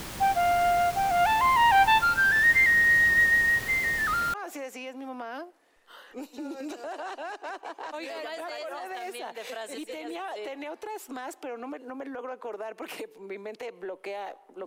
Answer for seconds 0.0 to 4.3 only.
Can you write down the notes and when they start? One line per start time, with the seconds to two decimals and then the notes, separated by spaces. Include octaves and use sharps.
0.20 G5
0.35 F5
0.95 G5
1.11 F5
1.26 A5
1.41 C6
1.56 A#5
1.71 G5
1.86 A5
2.02 F6
2.17 G6
2.32 A6
2.43 A#6
2.55 C7
2.66 A#6
3.68 C7
3.84 A#6
3.98 A6
4.07 D#6
4.13 F6